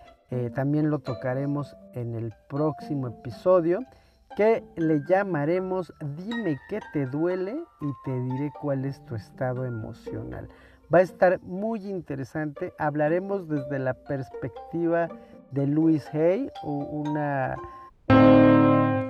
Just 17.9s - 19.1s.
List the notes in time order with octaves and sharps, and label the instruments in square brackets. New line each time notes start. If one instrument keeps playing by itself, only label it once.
[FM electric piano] A2 [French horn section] D3 D#4 C5 [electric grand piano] C4